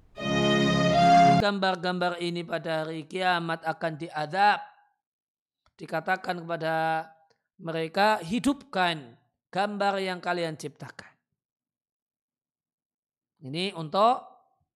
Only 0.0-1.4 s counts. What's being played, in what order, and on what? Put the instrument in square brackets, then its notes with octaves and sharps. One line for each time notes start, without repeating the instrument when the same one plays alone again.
[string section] C#2 C#3 F3 G#3 D#5
C#2 C#3 F3 G#3 F5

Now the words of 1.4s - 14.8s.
gambar-gambar ini pada hari kiamat akan diadab. Dikatakan kepada mereka hidupkan gambar yang kalian ciptakan. Ini untuk